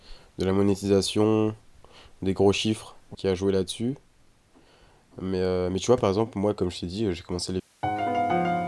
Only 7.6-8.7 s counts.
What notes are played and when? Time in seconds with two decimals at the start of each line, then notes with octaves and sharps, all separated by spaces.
7.83 G#2 F#5
7.98 F5
8.07 B3
8.15 F5
8.30 F3 F#5
8.45 F5